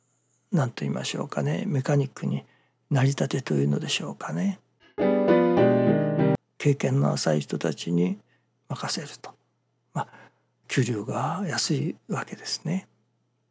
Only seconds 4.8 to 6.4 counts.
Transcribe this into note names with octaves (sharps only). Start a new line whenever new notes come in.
G3 B3 D4 G#4
F3 B3 F4 B4 D5
B2 G#3 D4 G4 D5
D#3 G#3 D4
C3 D#3 G3